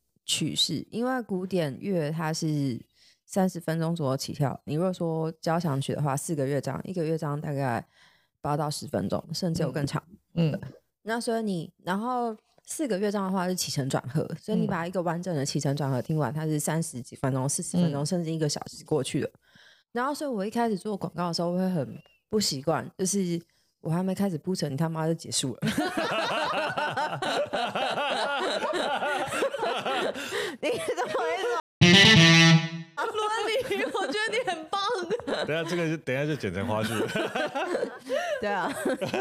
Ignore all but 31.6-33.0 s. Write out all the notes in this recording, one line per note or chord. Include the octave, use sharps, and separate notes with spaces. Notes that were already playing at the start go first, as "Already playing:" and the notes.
F3
G3
A3
E3